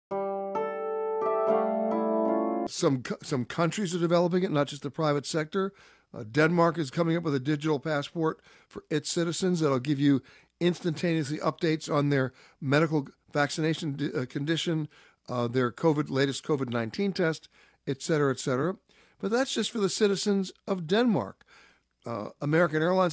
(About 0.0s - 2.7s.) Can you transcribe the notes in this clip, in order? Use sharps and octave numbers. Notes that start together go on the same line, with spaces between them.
G3
A4
G4 E5
G3 A3 F5 F#5
E4
C#4 F4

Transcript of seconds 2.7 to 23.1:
some some countries are developing it, not just the private sector. Uh, Denmark is coming up with a digital passport for its citizens that'll give you instantaneously updates on their medical vaccination d- uh, condition, uh, their COVID latest COVID nineteen test, et cetera, et cetera. But that's just for the citizens of Denmark. Uh, American Airlines